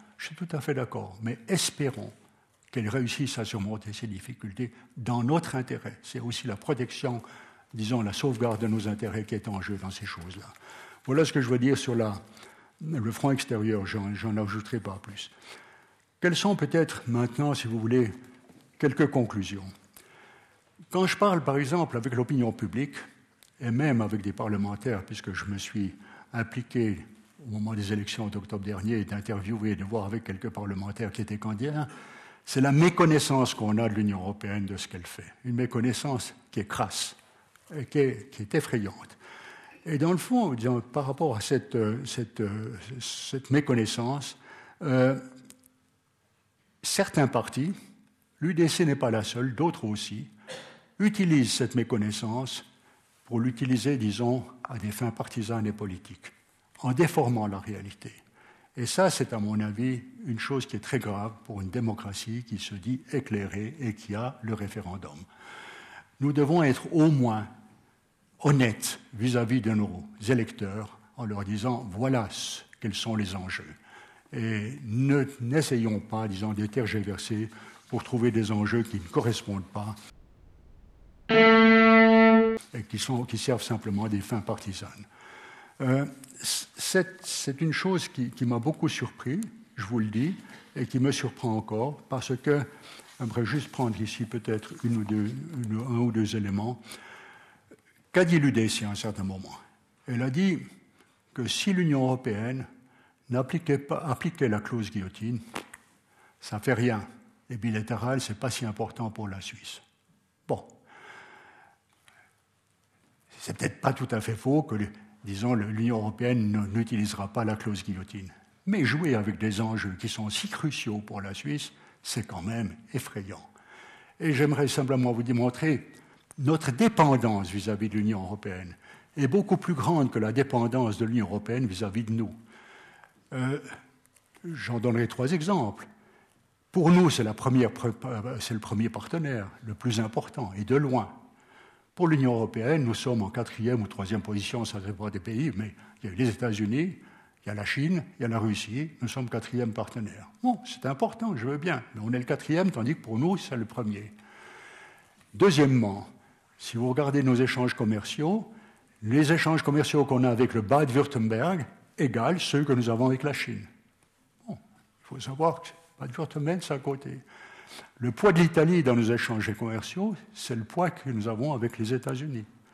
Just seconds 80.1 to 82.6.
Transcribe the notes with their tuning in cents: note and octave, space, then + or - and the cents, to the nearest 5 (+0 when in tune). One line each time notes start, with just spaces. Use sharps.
A3 +30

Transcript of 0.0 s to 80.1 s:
Je suis tout à fait d'accord, mais espérons qu'elle réussisse à surmonter ces difficultés dans notre intérêt. C'est aussi la protection, disons, la sauvegarde de nos intérêts qui est en jeu dans ces choses-là. Voilà ce que je veux dire sur le front extérieur, j'en ajouterai pas plus. Quelles sont peut-être maintenant, si vous voulez, quelques conclusions? Quand je parle, par exemple, avec l'opinion publique, et même avec des parlementaires, puisque je me suis impliqué au moment des élections d'octobre dernier, d'interviewer et de voir avec quelques parlementaires qui étaient candidats, c'est la méconnaissance qu'on a de l'Union européenne de ce qu'elle fait. Une méconnaissance qui est crasse, et qui, est, effrayante. Et dans le fond, par rapport à cette, cette, cette méconnaissance, euh, certains partis, l'UDC n'est pas la seule, d'autres aussi, utilisent cette méconnaissance pour l'utiliser, disons, à des fins partisanes et politiques en déformant la réalité. Et ça, c'est à mon avis une chose qui est très grave pour une démocratie qui se dit éclairée et qui a le référendum. Nous devons être au moins honnêtes vis-à-vis de nos électeurs en leur disant voilà quels sont les enjeux. Et n'essayons pas, disons, de tergiverser pour trouver des enjeux qui ne correspondent pas